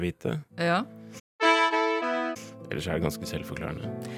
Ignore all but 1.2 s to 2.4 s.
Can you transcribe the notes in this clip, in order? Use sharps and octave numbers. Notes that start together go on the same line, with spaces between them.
E4 A4
E4 A4
B3 E4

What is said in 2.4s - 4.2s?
Ellers er det ganske selvforklarende.